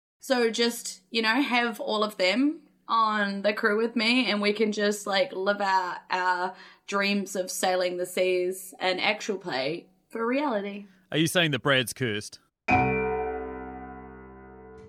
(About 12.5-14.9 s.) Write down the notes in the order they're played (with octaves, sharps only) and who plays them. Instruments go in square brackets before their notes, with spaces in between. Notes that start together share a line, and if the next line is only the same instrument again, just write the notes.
[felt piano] C2 A3 A4 F#5 D7 D#7